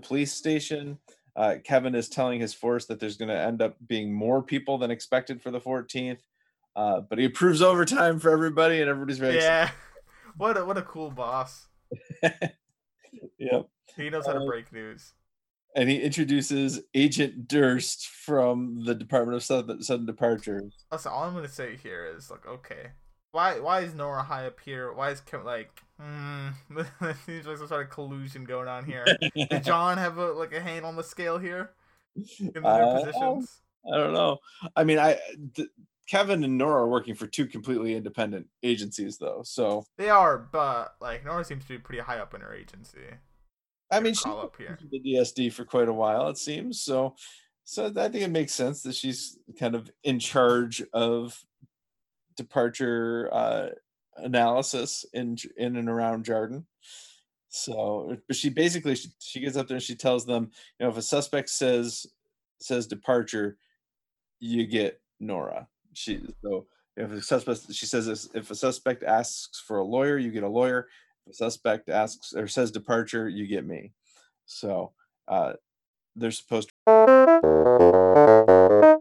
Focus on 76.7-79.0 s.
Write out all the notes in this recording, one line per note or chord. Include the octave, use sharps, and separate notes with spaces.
A3
C4
E4
D#2
B2
F2
F#2
D3
A2
F#2
G#2
D#4